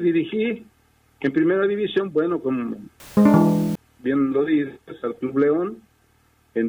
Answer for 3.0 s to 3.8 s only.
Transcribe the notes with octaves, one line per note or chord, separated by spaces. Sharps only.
G#3
D4
E3